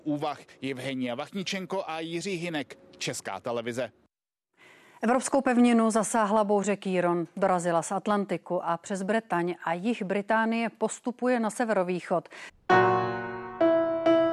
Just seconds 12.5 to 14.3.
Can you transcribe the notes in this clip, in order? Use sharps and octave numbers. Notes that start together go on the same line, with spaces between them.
A#2 F#3 F#4
E4
E4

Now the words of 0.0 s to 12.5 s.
úvah. Evgenia Vachničenko a Jiří Hinek, Česká televize. Evropskou pevninu zasáhla bouře Kýron, dorazila z Atlantiku a přes Bretaň a jich Británie postupuje na severovýchod.